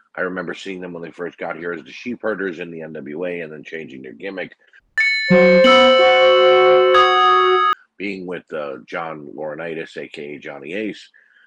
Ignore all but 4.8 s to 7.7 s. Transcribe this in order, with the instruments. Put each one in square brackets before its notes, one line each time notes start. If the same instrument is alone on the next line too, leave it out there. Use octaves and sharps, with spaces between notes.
[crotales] A6 C#7
[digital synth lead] F#3 [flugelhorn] C5
[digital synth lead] B3 [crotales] E6 C#7 F#7
[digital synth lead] F#4
[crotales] D#6 G#6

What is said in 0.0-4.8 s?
I remember seeing them when they first got here as the Sheep Herders in the NWA, and then changing their gimmick,